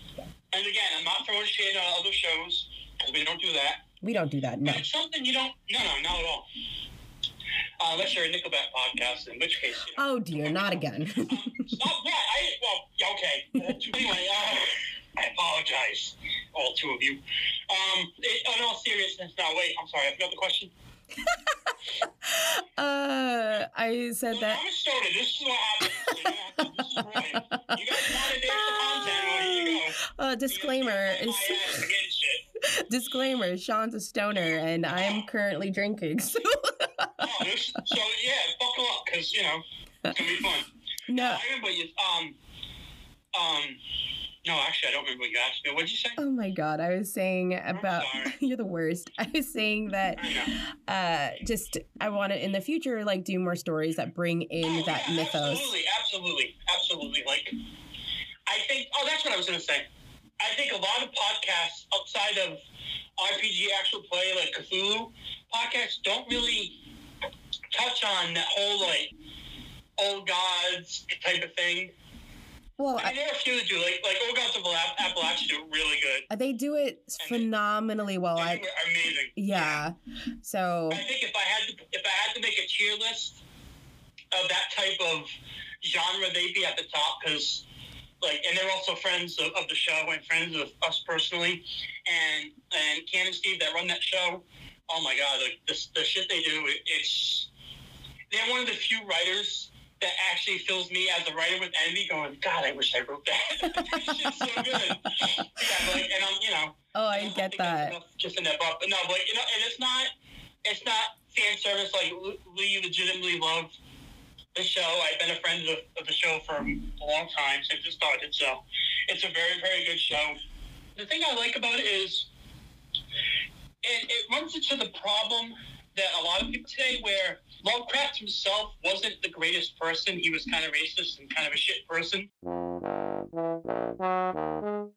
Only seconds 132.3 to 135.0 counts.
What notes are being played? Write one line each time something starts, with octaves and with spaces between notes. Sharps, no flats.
F2
G1
E3
A#1
F#3
D#2
G#3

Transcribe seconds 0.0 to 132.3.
And again, I'm not throwing shade on other shows because we don't do that. We don't do that. No. But it's something you don't. No, no, not at all. Uh, unless you're a Nickelback podcast, in which case. You know, oh dear, not again. um, stop that! I well, okay. anyway, uh, I apologize, all two of you. Um, it, in all seriousness, now wait, I'm sorry. I forgot the question. uh, I said well, that. I'm a stoner. This is what happens. this is right. You guys want to dance the content? Well, you go. Uh, disclaimer. disclaimer: Sean's a stoner, and I'm currently drinking. So. So yeah, buckle up because you know it's gonna be fun. No, I remember you. Um, um. No, actually, I don't remember what you asked me. What did you say? Oh my god, I was saying about you're the worst. I was saying that uh, just I want to in the future like do more stories that bring in oh, that yeah, mythos. Absolutely, absolutely, absolutely. Like, I think. Oh, that's what I was gonna say. I think a lot of podcasts outside of RPG actual play, like Cthulhu podcasts, don't really touch on that whole like old gods type of thing. Well, I mean, there are a few that do like like old gods of App- Appalachia do really good. Uh, they do it phenomenally well. I, amazing. yeah. So I think if I had to if I had to make a tier list of that type of genre, they'd be at the top because like and they're also friends of, of the show and friends of us personally and and Ken and Steve that run that show. Oh my god, the, the, the shit they do, it, it's they're one of the few writers that actually fills me as a writer with envy, going, God, I wish I wrote that. shit's so good. yeah, like, and I'm, you know, oh, I I get that. enough Just in that book, but no, but you know, and it's not, it's not fan service. Like we legitimately love the show. I've been a friend of, of the show for a long time since it started. So it's a very, very good show. The thing I like about it is it, it runs into the problem that a lot of people today where Lovecraft himself wasn't the greatest person. He was kind of racist and kind of a shit person.